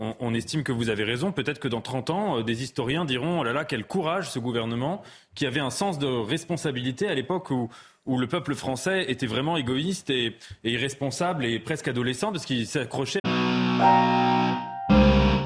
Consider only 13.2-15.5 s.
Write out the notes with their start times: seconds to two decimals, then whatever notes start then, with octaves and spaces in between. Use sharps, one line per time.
13.25 B2 F#3
13.79 F5 G5 A#5
14.90 C2 C#3 G3 G#3 A#3 D4 C5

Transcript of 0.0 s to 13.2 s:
estime que vous avez raison, peut-être que dans 30 ans, euh, des historiens diront, oh là là, quel courage ce gouvernement, qui avait un sens de responsabilité à l'époque où, où le peuple français était vraiment égoïste et, irresponsable et presque adolescent, parce qu'il s'accrochait